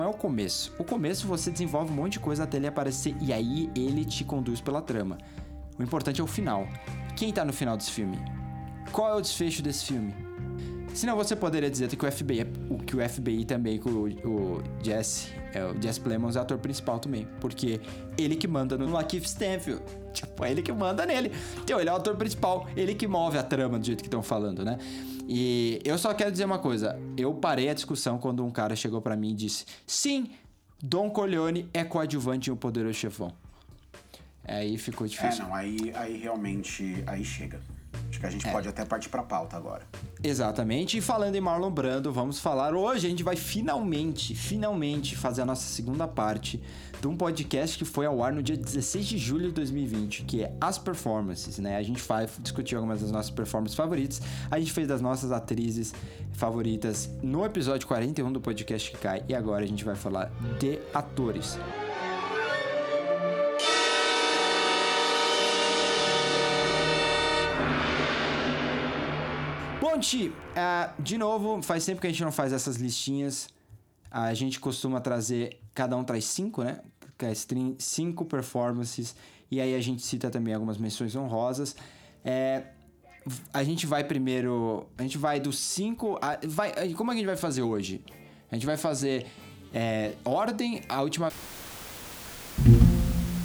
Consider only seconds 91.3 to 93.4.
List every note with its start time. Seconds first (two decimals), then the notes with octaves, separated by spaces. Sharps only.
92.58 C#3
92.66 A#2
92.73 A#3
92.81 F3